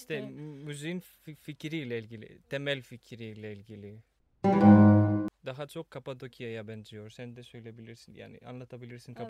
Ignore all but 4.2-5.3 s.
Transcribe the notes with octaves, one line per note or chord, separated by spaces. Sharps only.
G3
E3
G#2